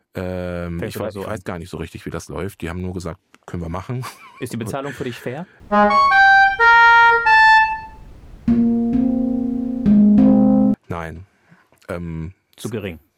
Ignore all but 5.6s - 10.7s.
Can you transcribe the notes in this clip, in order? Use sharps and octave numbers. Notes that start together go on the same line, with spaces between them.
G#3
C#6
G5
A#4
A5
A#3
C4
G#3
C4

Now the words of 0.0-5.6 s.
Ähm, ich, weiß, so ich weiß gar nicht so richtig, wie das läuft. Die haben nur gesagt, können wir machen. Ist die Bezahlung für dich fair?